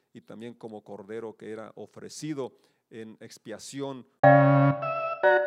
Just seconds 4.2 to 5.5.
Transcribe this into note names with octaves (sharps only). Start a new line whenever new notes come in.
C#3 D5 F5 G5
E5
F#4 D5 A#5